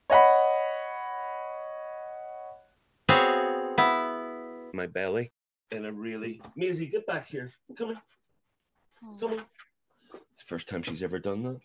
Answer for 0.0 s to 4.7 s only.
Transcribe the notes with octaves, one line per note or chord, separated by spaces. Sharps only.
C#5 D#5 F#5 B5
B3 C4 F#4 G#4 C#5 F5
B3 E4